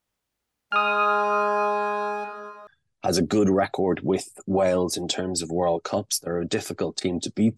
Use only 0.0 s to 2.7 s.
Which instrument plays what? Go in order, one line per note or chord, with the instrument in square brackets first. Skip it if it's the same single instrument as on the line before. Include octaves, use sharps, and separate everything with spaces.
[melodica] G#3 G#5 [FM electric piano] D#6 F6